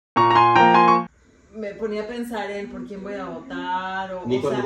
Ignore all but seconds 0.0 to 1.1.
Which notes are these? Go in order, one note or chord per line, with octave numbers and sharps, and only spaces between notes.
A#2 A#5 C#6
A#5
G#5 C6
F3 A#3 G5 A#5
G#5 C6
C#6